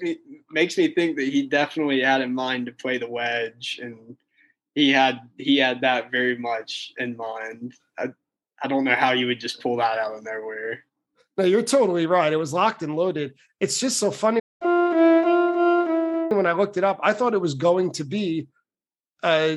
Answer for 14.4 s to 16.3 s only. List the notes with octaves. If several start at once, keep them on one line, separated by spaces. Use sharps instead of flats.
F4
E4
F4
F4
E4